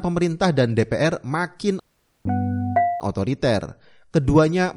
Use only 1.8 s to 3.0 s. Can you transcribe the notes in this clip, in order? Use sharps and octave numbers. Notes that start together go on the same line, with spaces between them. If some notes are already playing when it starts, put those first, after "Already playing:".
G2 B3 F#5
F5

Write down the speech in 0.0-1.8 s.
pemerintah dan DPR makin